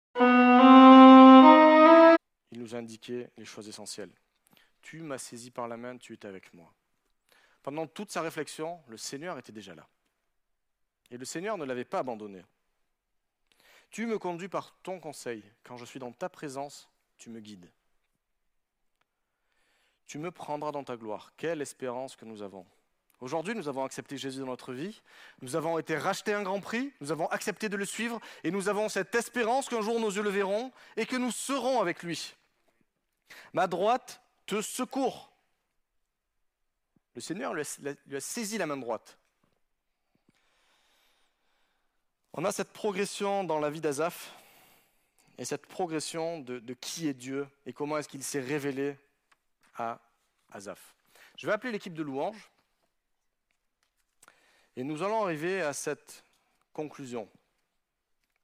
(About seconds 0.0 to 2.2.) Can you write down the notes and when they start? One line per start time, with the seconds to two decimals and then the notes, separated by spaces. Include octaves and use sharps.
0.17 B3
0.58 C4
1.43 D#4
1.85 E4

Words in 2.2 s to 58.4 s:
il nous a indiqué les choses essentielles. Tu m'as saisi par la main, tu étais avec moi. Pendant toute sa réflexion, le Seigneur était déjà là. Et le Seigneur ne l'avait pas abandonné. Tu me conduis par ton conseil. Quand je suis dans ta présence, tu me guides. Tu me prendras dans ta gloire. Quelle espérance que nous avons. Aujourd'hui, nous avons accepté Jésus dans notre vie. Nous avons été rachetés un grand prix. Nous avons accepté de le suivre. Et nous avons cette espérance qu'un jour nos yeux le verront et que nous serons avec lui. Ma droite te secourt. Le Seigneur lui a, saisi la main droite. On a cette progression dans la vie d'Azaph et cette progression de, qui est Dieu et comment est-ce qu'il s'est révélé à Azaph. Je vais appeler l'équipe de louanges et nous allons arriver à cette conclusion.